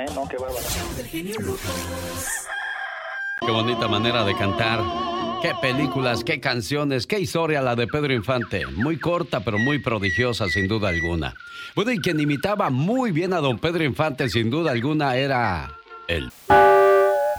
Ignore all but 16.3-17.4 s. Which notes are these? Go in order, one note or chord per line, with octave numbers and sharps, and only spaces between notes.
G4 D5 F5 G#5 F#6